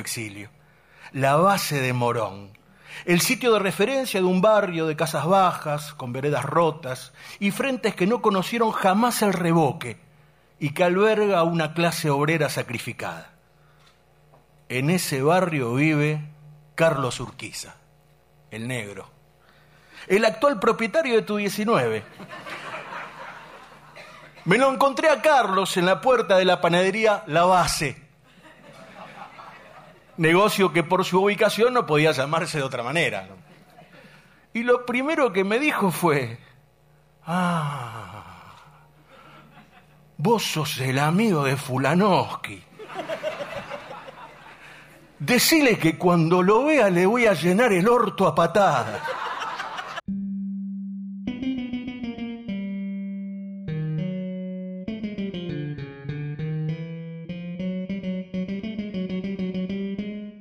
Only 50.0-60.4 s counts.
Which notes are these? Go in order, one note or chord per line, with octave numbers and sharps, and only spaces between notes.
G3
B3
C4
B3
B3
B3
A#3
A#3
G3
D#3
F#3
A3
G#3
G3
F3
D3
C#3
D3
D#3
E3
F3
F#3
G3
F#3
F#3
G3
A3
G#3
F#3
F#3
G3
F#3
F#3
G3
G#3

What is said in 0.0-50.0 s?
exilio. La base de Morón, el sitio de referencia de un barrio de casas bajas, con veredas rotas y frentes que no conocieron jamás el revoque y que alberga a una clase obrera sacrificada. En ese barrio vive Carlos Urquiza, el negro, el actual propietario de tu 19. Me lo encontré a Carlos en la puerta de la panadería La Base negocio que por su ubicación no podía llamarse de otra manera. Y lo primero que me dijo fue, ah, vos sos el amigo de Fulanowski. Decile que cuando lo vea le voy a llenar el orto a patadas.